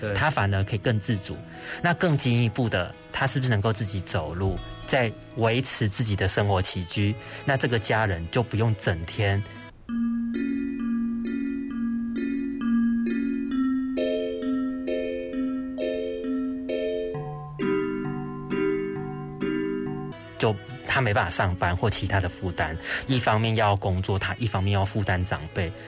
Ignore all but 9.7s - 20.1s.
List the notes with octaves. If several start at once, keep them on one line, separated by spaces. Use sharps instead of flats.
A#3
C#4 F4
A#3
C#4 F4
A#3
C#4 F4
A#3
C#4 F4
C4
F4 A4 C5 D#5
C4
F4 A4 C5 D#5
C4
F4 A4 C5 D#5
C4
F4 A4 C5 D#5
D3
G3 B3 D#4 G4
D3
G3 B3 D#4 G4
D3
G3 B3 D#4 G4
D3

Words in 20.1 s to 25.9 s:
就他没办法上班或其他的负担，一方面要工作，他一方面要负担长辈，